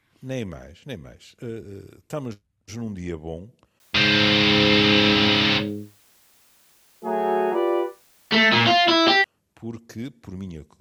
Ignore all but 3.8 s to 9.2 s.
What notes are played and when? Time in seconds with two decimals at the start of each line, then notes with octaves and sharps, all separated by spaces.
3.95 G#2 C#3 C4
7.04 F#3 A3 F#4 G#4 G#5 A#5
7.53 F4 G4 B4 D5
8.32 A3
8.52 A#2
8.66 F4
8.88 E4
9.08 G4